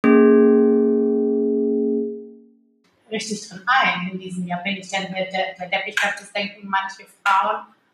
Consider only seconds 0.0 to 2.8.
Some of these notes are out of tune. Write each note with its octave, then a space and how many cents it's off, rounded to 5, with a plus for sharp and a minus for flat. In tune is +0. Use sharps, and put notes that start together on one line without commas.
A#3 -15 C#4 +5 G#4 +0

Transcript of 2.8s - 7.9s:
richtig drin ein in diesem Jahr. Bin ich denn der, der, der Depp? Ich glaube, das denken manche Frauen